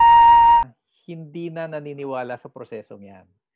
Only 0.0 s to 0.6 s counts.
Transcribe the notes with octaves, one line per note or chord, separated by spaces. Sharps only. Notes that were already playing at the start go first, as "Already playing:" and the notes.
Already playing: A#5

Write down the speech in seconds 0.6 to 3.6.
hindi na naniniwala sa prosesong yan.